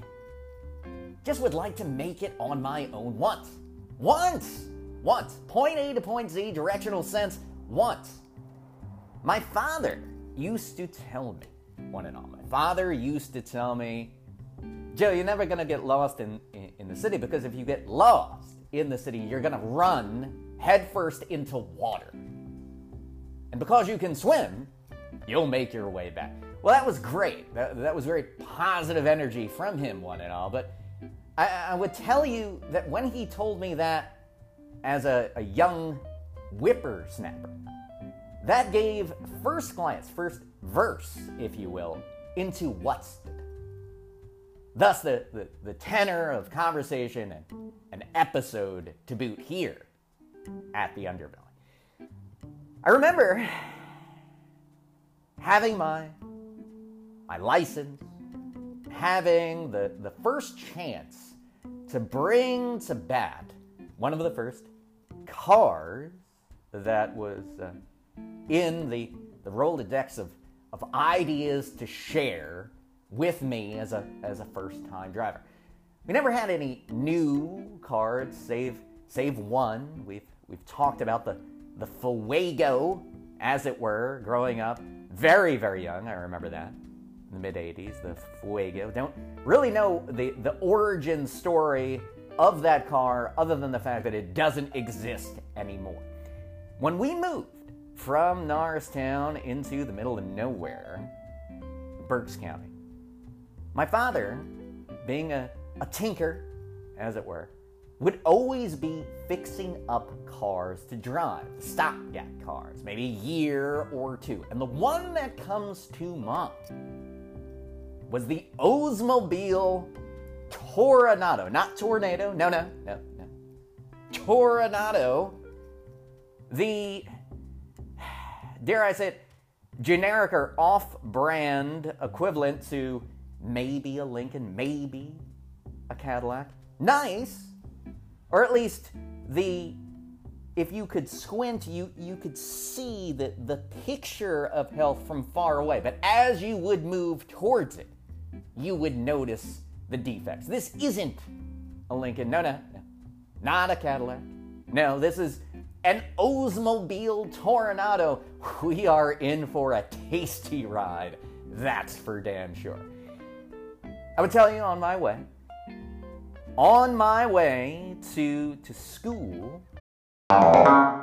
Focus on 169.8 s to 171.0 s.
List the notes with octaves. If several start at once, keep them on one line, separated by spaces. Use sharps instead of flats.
G2
E2
F2
C#3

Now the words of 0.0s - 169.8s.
just would like to make it on my own once. Once! Once. Point A to point Z, directional sense, once. My father used to tell me, one and all, my father used to tell me, Joe, you're never going to get lost in, in, in, the city because if you get lost in the city, you're going to run headfirst into water. And because you can swim, you'll make your way back. Well, that was great. That, that was very positive energy from him, one and all. But I, I would tell you that when he told me that as a, a young whippersnapper, that gave first glance, first verse, if you will, into what's Thus, the, the, the tenor of conversation and an episode to boot here at the Underbelly. I remember having my, my license, having the, the first chance to bring to bat one of the first cars that was uh, in the, the Rolodex of, of ideas to share with me as a, as a first time driver. We never had any new cards, save, save one. We've, we've talked about the, the Fuego, as it were, growing up. Very, very young, I remember that. In the mid 80s, the Fuego. Don't really know the, the origin story of that car other than the fact that it doesn't exist anymore. When we moved from Norristown into the middle of nowhere, Berks County, my father, being a, a tinker, as it were, would always be fixing up cars to drive, the stopgap cars, maybe a year or two. And the one that comes to mind was the Oldsmobile Toronado, not Tornado, no, no, no, no. Toronado, the, dare I say it, generic or off brand equivalent to maybe a Lincoln, maybe a Cadillac. Nice, or at least the if you could squint you you could see the the picture of health from far away. But as you would move towards it you would notice the defects. This isn't a lincoln. No no, no. not a cadillac. No this is an oldsmobile toronado. We are in for a tasty ride that's for damn sure i would tell you on my way on my way to, to school,